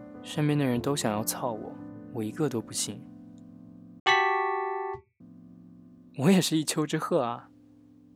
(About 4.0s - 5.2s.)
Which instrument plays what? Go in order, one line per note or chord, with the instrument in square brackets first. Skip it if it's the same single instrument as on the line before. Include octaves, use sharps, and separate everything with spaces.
[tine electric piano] F#4 G4 A5 C#6 B6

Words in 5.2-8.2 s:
我也是一丘之貉啊。